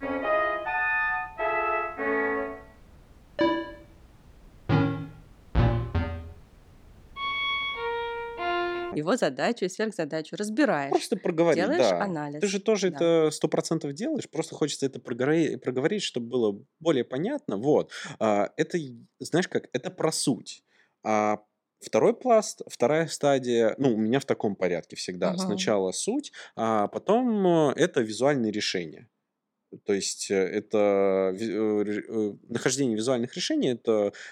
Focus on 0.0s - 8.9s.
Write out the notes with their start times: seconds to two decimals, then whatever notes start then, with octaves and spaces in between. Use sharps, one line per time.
0.01 F2 C#4
0.22 E4 F4 G#4 D#5
0.66 F#5 A5 D#6
1.38 F4 G#4 A4 E5
1.98 A3 B3 C#4
3.39 E4 D5
4.69 A2 D#3 C#4
5.55 A1 D#2 A#2
5.95 E2
7.18 C#6
7.77 A#4
8.39 F4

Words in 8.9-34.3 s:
его задачу и сверхзадачу разбираешь. Просто проговорить, Делаешь да. анализ. Ты же тоже да. это сто процентов делаешь, просто хочется это проговорить, проговорить, чтобы было более понятно. Вот. А, это знаешь как, это про суть. А Второй пласт, вторая стадия, ну, у меня в таком порядке всегда. Ага. Сначала суть, а потом э, это визуальные решения. То есть э, это э, нахождение визуальных решений, это